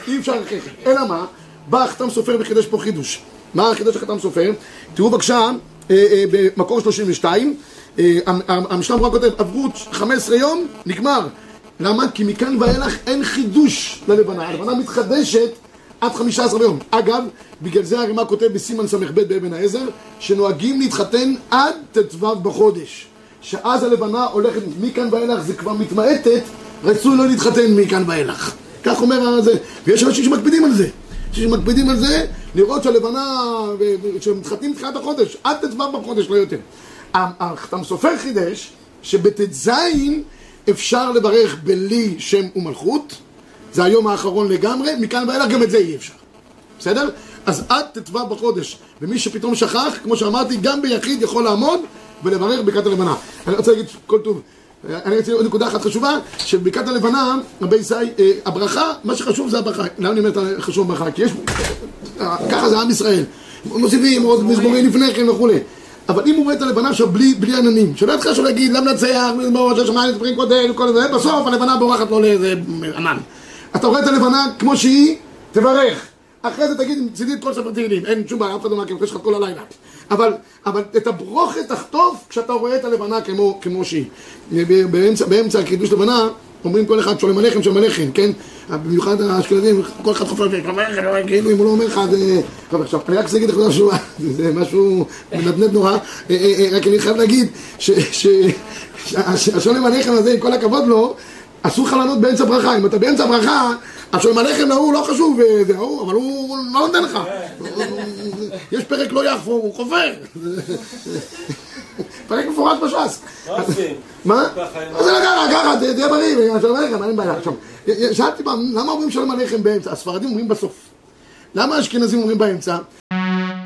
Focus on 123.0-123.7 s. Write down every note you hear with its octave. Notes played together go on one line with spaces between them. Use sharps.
F#3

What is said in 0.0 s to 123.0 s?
אי אפשר אחרי כן. אלא מה? בא החתם סופר וחידש פה חידוש. מה החידוש החתם סופר? תראו בבקשה, אה, אה, במקור 32, אה, המ- המ- המשנה ברורה כותב, עברו 15 יום, נגמר. למה? כי מכאן ואילך אין חידוש ללבנה. הלבנה מתחדשת עד 15 ביום. אגב, בגלל זה הרימה כותב בסימן ס"ב באבן העזר, שנוהגים להתחתן עד ט"ו בחודש. שאז הלבנה הולכת, מכאן ואילך זה כבר מתמעטת, רצוי לא להתחתן מכאן ואילך. כך אומר זה, ויש אנשים שמקפידים על זה. אנשים שמקפידים על זה, לראות שהלבנה, שמתחתנים תחילת החודש, עד ט"ו בחודש, לא יותר. החתם סופר חידש, שבט"ז אפשר לברך בלי שם ומלכות, זה היום האחרון לגמרי, מכאן ואילך גם את זה אי אפשר. בסדר? אז עד ט"ו בחודש, ומי שפתאום שכח, כמו שאמרתי, גם ביחיד יכול לעמוד ולברך ברכת הלבנה. אני רוצה להגיד כל טוב. אני רוצה עוד נקודה אחת חשובה, שבברכת הלבנה, רבי ישראל, אה, הברכה, מה שחשוב זה הברכה. למה אני אומר חשוב ברכה? כי יש, אה, ככה זה עם ישראל. מוסיפים עוד מזמורים לפני כן וכולי. אבל אם הוא רואה את הלבנה עכשיו בלי, בלי עננים, שלא יתחיל עכשיו להגיד למה לנצח, מזמור, של שמיים, דברים קודם, וכל זה, בסוף הלבנה בורחת לו לאיזה ענן. אתה רואה את הלבנה כמו שהיא, תברך. אחרי זה תגיד מצידי את כל ספר תהילים, אין שום בעיה, אף אחד לא מעכב, יש לך כל הלילה. אבל, אבל את הברוכת תחטוף כשאתה רואה את הלבנה כמו, כמו שהיא. באמצע, באמצע הקידוש לבנה אומרים כל אחד שולם עליכם, שולם עליכם, כן? במיוחד האשכנזים, כל אחד חופר, כאילו אם הוא לא אומר לך, זה... טוב, עכשיו, אני רק להגיד לך משהו, זה משהו מנדנד נורא, אה, אה, אה, רק אני חייב להגיד שהשולם עליכם הזה, עם כל הכבוד לו, אסור לך לענות באמצע ברכה, אם אתה באמצע ברכה, השולם עליכם להוא לא חשוב, זה ההוא, אבל הוא לא נותן לך. יש פרק לא יחפור, הוא חופר. פרק מפורש בש"ס. מה עושים? מה? זה לא ככה, ככה, תהיה בריא, שלום עליכם, אין בעיה. עכשיו, שאלתי פעם, למה אומרים שלום עליכם באמצע? הספרדים אומרים בסוף. למה האשכנזים אומרים באמצע?